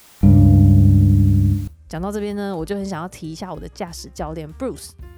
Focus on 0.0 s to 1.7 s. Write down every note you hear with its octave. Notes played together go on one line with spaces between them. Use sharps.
C#2 G2